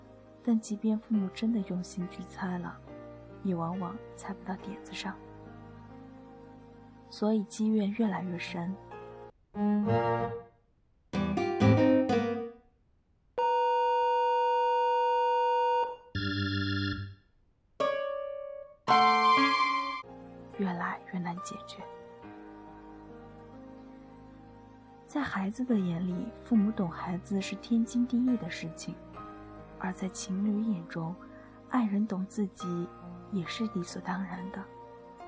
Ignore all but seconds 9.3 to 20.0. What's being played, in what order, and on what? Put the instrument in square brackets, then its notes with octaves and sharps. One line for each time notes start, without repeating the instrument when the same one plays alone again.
[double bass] G#3
A#2 A#3
[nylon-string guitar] E2 G3
F4 G4
E2 A2 C4 G4
C4 D#4
A#3 B3
[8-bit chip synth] B4 A#5
[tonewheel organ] G2 F6 G#6 A6
[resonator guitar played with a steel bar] C#5 D5
[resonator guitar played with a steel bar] A3 F#5 [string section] C6 D6
[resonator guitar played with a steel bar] C#4